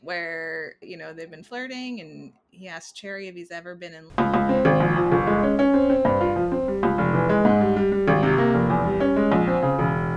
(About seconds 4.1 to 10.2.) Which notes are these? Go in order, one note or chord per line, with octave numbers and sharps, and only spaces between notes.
C#2
C#2
C4
G#1
A#1
F3
G1
G#3
C#4
C#4
C4
C4
G2
F4
F3
C4
G3
C#2
F1
E3
G#3
G#2
G3
G3
G3
G#1
C3
A#3
F1
E2
G3
C#4
G#3
A#1
C4
C#3
E1